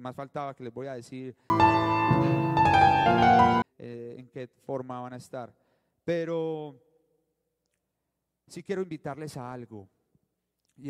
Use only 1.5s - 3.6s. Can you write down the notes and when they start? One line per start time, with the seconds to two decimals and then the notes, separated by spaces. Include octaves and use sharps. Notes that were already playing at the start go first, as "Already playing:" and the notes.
Already playing: A2 E3 B5 C6 D6
1.60 A5
2.08 C#3 E3
2.57 A5
2.65 G#5
2.74 G5
2.81 G#5
3.06 A#2 F3 F5
3.18 G5
3.22 F#5
3.39 B5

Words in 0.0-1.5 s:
más faltaba que les voy a decir